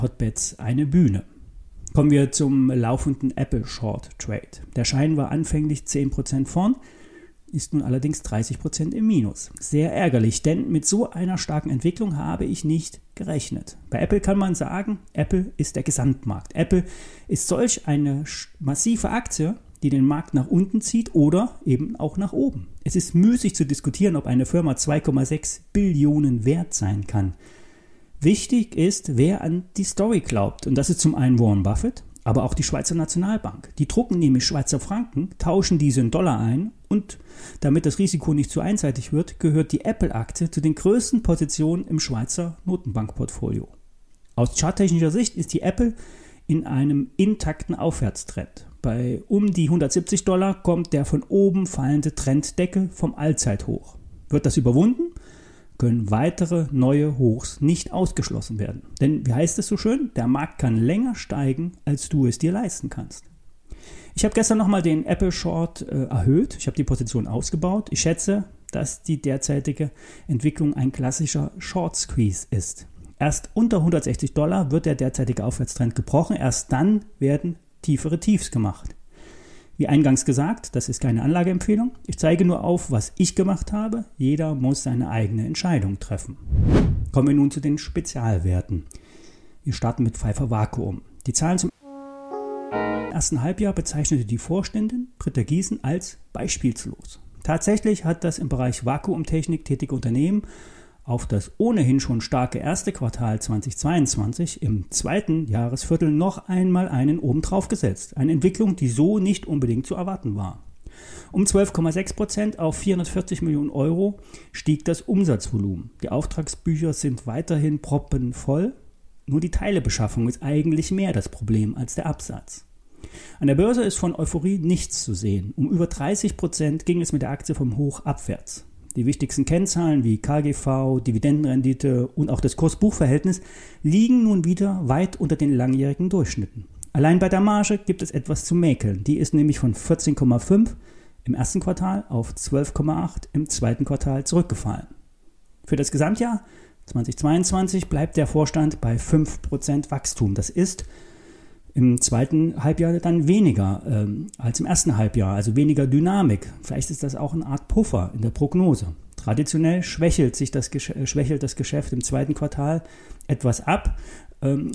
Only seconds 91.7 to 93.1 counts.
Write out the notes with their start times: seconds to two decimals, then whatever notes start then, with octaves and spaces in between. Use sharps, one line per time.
91.84 C#4
92.31 F#4 G#4
92.72 A#1 G#3 A3 D#4 A#4 B4 F#5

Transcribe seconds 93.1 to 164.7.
ersten Halbjahr bezeichnete die Vorständin Britta Gießen als beispielslos. Tatsächlich hat das im Bereich Vakuumtechnik tätige Unternehmen auf das ohnehin schon starke erste Quartal 2022 im zweiten Jahresviertel noch einmal einen obendrauf gesetzt. Eine Entwicklung, die so nicht unbedingt zu erwarten war. Um 12,6 Prozent auf 440 Millionen Euro stieg das Umsatzvolumen. Die Auftragsbücher sind weiterhin proppenvoll. Nur die Teilebeschaffung ist eigentlich mehr das Problem als der Absatz. An der Börse ist von Euphorie nichts zu sehen. Um über 30 Prozent ging es mit der Aktie vom Hoch abwärts. Die wichtigsten Kennzahlen wie KGV, Dividendenrendite und auch das Kurs-Buch-Verhältnis liegen nun wieder weit unter den langjährigen Durchschnitten. Allein bei der Marge gibt es etwas zu mäkeln. Die ist nämlich von 14,5 im ersten Quartal auf 12,8 im zweiten Quartal zurückgefallen. Für das Gesamtjahr 2022 bleibt der Vorstand bei 5% Wachstum. Das ist im zweiten Halbjahr dann weniger ähm, als im ersten Halbjahr, also weniger Dynamik. Vielleicht ist das auch eine Art Puffer in der Prognose. Traditionell schwächelt sich das, äh, schwächelt das Geschäft im zweiten Quartal etwas ab. Ähm,